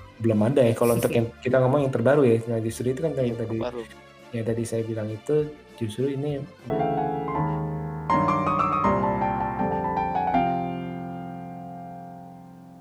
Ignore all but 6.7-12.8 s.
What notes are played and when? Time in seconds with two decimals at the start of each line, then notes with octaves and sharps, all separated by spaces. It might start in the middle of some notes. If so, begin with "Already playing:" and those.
Already playing: D2 C#3 E3 A3 E5 F#5
6.79 F5 G5
6.97 F#5 G#5
7.28 C6
7.35 D#2 D#3 G#3 A5 B5
8.10 G2 D#3 F#3 A#5 C6
8.28 C6 D6
8.47 C#6 D#6
8.59 D6 E6
8.72 C#6 D#6
8.84 C2 A#2 G3 A#5 C6
9.03 A5 B5
9.21 G5 A5
9.40 G5 A5
9.59 F2 D3 G3 G5 A5
9.71 G5 A5
9.84 A5 B5
9.97 G5 A5
10.15 F#5 G#5
10.27 F#5
10.34 C3 F3 F5 G5